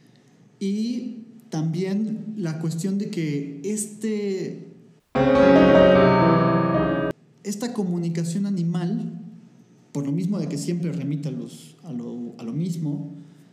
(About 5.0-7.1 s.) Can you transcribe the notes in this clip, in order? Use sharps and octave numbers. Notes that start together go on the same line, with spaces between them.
C#3 C4
C#4
F#3
D#4
F#3
D#4
C3
E3
E3
C#3 D#4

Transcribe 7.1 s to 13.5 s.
esta comunicación animal, por lo mismo de que siempre remite a, los, a, lo, a lo mismo,